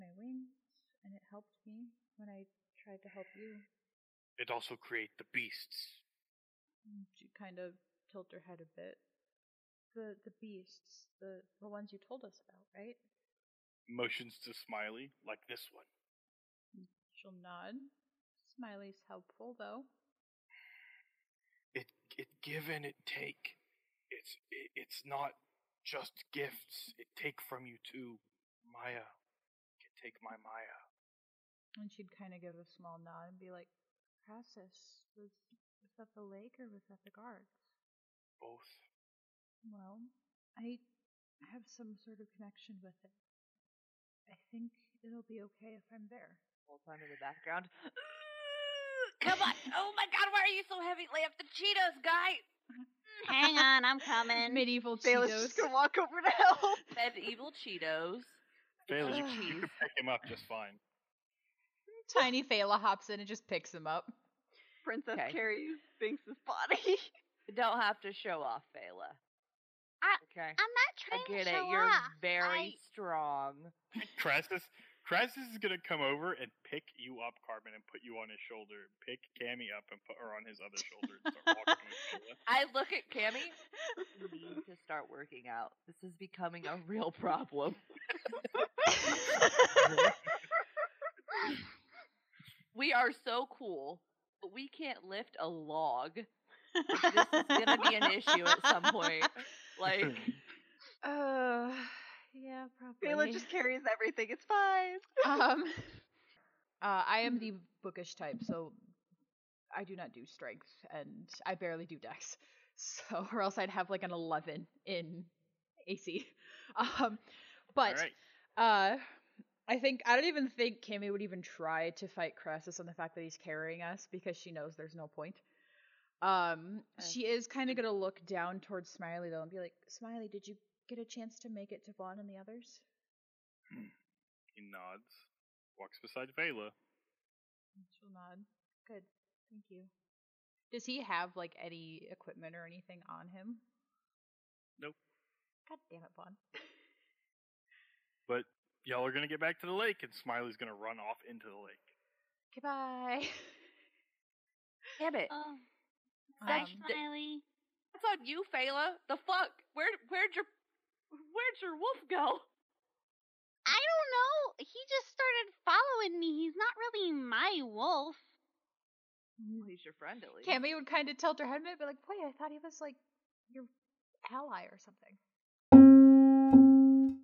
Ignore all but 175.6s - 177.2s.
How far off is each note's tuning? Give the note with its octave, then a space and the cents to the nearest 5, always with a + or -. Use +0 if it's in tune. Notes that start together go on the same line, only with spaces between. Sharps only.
C4 +45
C4 +40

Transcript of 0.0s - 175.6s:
my wings and it helped me when I tried to help you. It also create the beasts. She'd kind of tilt her head a bit. The the beasts, the the ones you told us about, right? Motions to Smiley like this one. She'll nod. Smiley's helpful though. It it give and it take. It's it, it's not just gifts. It take from you too. Maya can take my Maya. And she'd kind of give a small nod and be like, Crassus, was, was that the lake or was that the guards? Both. Well, I have some sort of connection with it. I think it'll be okay if I'm there. Whole time in the background. Come on! Oh my God! Why are you so heavy? Lay up the Cheetos, guy. Hang on, I'm coming. Medieval Bayless Cheetos. just gonna walk over to help. Medieval Cheetos. Phala, you, Cheese. you can pick him up just fine. Tiny Phala hops in and just picks him up. Princess Okay. carries Binks's body. Don't have to show off, Phala. I- okay. I'm not I trying get to it. show You're off. very I- strong. Crassus Crassus is gonna come over and pick you up, Carmen, and put you on his shoulder. Pick Cammy up and put her on his other shoulder and start walking. I look at Cammy. You need to start working out. This is becoming a real problem. we are so cool, but we can't lift a log. This is gonna be an issue at some point. Like, Uh, yeah, probably. Phala just carries everything. It's fine. um, uh, I am the bookish type, so I do not do strength, and I barely do dex. So, or else I'd have like an eleven in AC. Um, but All right. uh, I think I don't even think Cammy would even try to fight Crassus on the fact that he's carrying us because she knows there's no point. Um, she is kind of gonna look down towards Smiley though and be like, "Smiley, did you get a chance to make it to Vaughn and the others?" He nods, walks beside Phala. She'll nod. Good. Thank you. Does he have like any equipment or anything on him? Nope. God damn it, Vaughn. But y'all are gonna get back to the lake, and Smiley's gonna run off into the lake. Goodbye. damn it. Oh, Um, bye, um, th- Smiley. That's on you, Phala. The fuck? Where where'd your where'd your wolf go? I don't know. He just started following me. He's not really my wolf. Well, he's your friend at least. Cammy would kind of tilt her head and be like, "Wait, I thought he was like your ally or something.